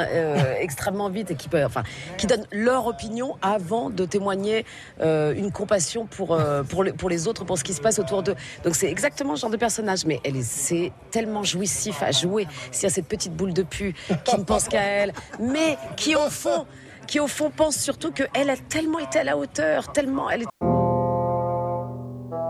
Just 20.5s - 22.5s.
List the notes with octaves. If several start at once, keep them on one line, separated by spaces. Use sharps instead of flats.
E2 B2 F3 G3
E3